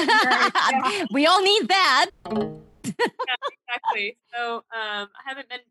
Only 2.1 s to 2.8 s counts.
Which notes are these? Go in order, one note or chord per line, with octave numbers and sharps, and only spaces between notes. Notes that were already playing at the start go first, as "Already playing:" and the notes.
F3
A3
C#3
D#3